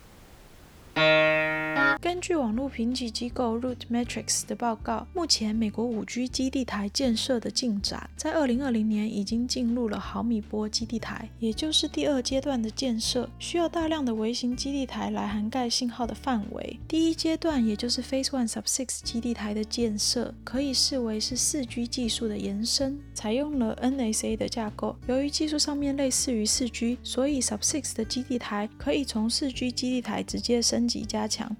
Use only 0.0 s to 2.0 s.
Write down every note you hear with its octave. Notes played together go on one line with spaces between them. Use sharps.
D#3
C#3